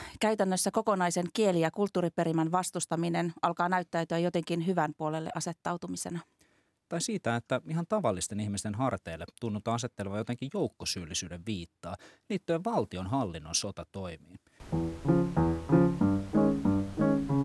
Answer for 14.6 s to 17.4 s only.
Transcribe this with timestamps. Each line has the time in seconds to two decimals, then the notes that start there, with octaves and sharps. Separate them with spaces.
14.72 E2
15.04 C#3 F3
15.37 E2
15.69 C#3 F3
16.01 G2
16.33 D#3 G#3 C#4
16.65 G2
16.97 D#3 G#3 C#4
17.29 C#3